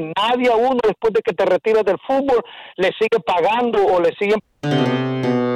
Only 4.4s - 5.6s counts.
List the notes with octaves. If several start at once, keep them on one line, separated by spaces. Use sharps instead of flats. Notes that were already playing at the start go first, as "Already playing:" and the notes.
D3
C3
B2
C3
B2